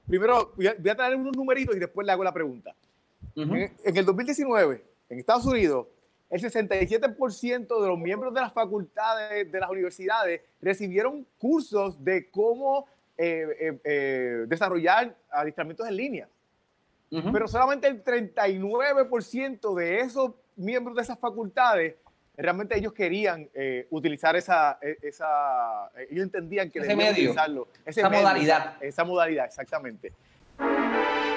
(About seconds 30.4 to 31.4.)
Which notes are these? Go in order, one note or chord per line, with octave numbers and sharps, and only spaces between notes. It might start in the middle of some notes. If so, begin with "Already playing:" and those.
A#3 C#4 D4 E4 G#4 A#4
D4 A4 B4 G5 A5 B5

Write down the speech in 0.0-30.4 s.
Primero, voy a, traer unos numeritos y después le hago la pregunta. en, el 2019, en Estados Unidos, el 67% de los miembros de las facultades de las universidades recibieron cursos de cómo eh, eh, eh, desarrollar adiestramientos en línea. Pero solamente el 39% de esos miembros de esas facultades realmente ellos querían utilizar esa, e, esa, ellos entendían que ese medio, utilizarlo. esa modalidad. Esa, modalidad, exactamente.